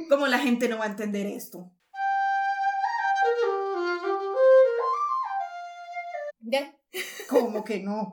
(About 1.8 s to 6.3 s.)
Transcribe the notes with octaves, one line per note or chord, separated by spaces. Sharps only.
G5
A#5
G5
G5
A#4
A#4
G4
F4
G4
G4
C5
A#4
C6
D6
C6
G5
F5
D5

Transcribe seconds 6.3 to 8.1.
¿Ya? ¿Cómo que no?